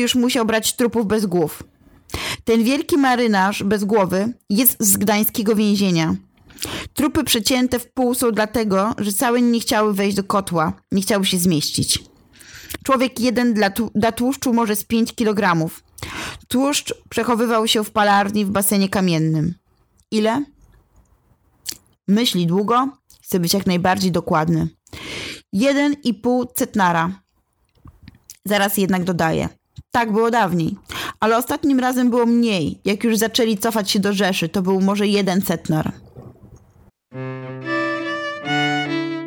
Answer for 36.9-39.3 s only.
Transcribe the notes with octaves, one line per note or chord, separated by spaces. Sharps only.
C3
E4 D5
D5
D3 F#5
E4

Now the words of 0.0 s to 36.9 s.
już musiał brać trupów bez głów. Ten wielki marynarz bez głowy jest z gdańskiego więzienia. Trupy przecięte w pół są dlatego, że całe nie chciały wejść do kotła, nie chciały się zmieścić. Człowiek jeden dla, dla tłuszczu może z 5 kg. Tłuszcz przechowywał się w palarni w basenie kamiennym. Ile? Myśli długo, chce być jak najbardziej dokładny. 1,5 cetnara. Zaraz jednak dodaję. Tak było dawniej. Ale ostatnim razem było mniej. Jak już zaczęli cofać się do Rzeszy, to był może jeden cetnar.